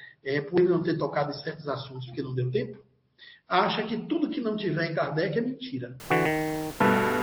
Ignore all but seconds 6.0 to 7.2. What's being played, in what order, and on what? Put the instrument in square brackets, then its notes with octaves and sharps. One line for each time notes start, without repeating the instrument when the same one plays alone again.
[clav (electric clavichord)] D3 E3 F#4
D#3
[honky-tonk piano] G2 B2 [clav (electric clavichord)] A3 A4 B4